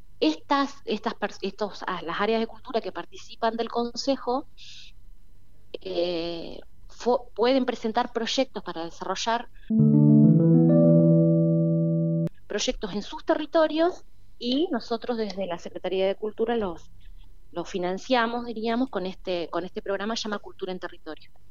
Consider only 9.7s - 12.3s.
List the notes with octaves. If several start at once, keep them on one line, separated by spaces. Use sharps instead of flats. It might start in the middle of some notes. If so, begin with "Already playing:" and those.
Already playing: A3
D3
D4
A3
E3
E3
B3
D5
E3
E3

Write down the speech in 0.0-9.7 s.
estas, estas estos, ah, las áreas de cultura que participan del Consejo eh, pueden presentar proyectos para desarrollar